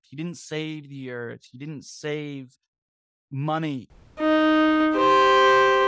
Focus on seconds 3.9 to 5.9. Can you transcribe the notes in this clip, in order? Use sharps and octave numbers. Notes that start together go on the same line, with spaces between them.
D#4
G4 C5